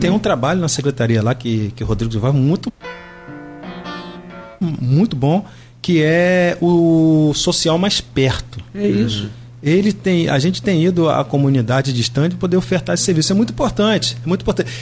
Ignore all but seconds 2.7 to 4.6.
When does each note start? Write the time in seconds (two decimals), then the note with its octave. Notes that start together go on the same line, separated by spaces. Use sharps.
2.81 A2 F3 B4
3.28 D3
3.63 B1 F3 B3
3.84 C4 D4 F4
4.30 A2